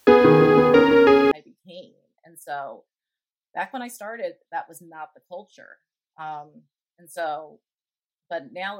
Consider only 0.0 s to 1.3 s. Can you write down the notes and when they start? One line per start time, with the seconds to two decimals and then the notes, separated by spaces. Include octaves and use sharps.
0.07 B3 G#4
0.24 D#3
0.41 D#3
0.57 B3
0.74 C#4 A#4
0.91 C#4
1.07 C#4 G#4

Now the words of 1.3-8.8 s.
I became. And so back when I started, that was not the culture. Um, and so, but now